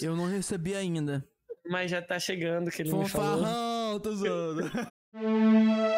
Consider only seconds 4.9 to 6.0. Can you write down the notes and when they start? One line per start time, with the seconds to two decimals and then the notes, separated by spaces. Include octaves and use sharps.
5.12 A3
5.51 E5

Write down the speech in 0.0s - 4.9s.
Eu não recebi ainda. Mas já tá chegando, que ele me falou. Fanfarrão, tô zoando.